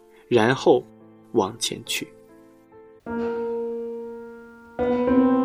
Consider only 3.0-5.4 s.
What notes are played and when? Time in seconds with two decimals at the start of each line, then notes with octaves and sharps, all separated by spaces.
3.06 A#3
4.79 B3
5.07 C4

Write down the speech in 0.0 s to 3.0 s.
然后往前去。